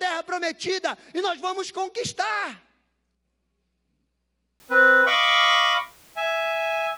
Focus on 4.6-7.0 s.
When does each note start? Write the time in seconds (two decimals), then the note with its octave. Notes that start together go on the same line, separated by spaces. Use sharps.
4.70 C4 B4
5.06 D#5 F5 B5 C#6 D6
6.16 E5 G#5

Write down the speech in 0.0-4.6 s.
terra prometida e nós vamos conquistar.